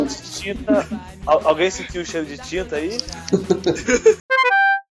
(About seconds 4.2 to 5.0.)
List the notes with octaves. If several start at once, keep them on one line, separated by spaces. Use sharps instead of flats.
C5
C6
B4
G5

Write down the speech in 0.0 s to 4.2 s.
de tinta. Al- alguém sentiu o cheiro de tinta aí?